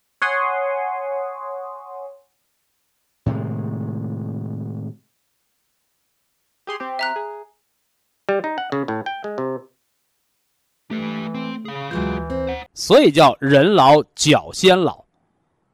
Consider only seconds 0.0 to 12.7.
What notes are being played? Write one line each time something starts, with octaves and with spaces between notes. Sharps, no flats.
C#5 F#5 G#5 C6 C#6 D#6
A2 C3 D#3 G#3
G4 G#4 C6
C4 G4
E5 A#5 F#6
G#4
G3
D#4
F#5
C#3
A2
G5
G#3
C3
E3 A3 G4 B4
C4
C#3 G#4 F5
D2 E3 F#3 G#3 F4 G6
C4
C5 F#5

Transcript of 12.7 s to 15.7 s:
所以叫人老脚先老。